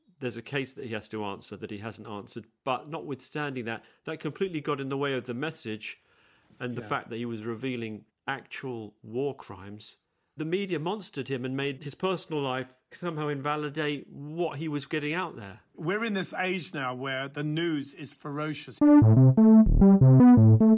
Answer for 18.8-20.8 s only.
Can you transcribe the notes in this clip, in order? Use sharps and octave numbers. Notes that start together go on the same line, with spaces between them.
D4
A2
C3
A3
D#1
G3
C3
B3
A2
A3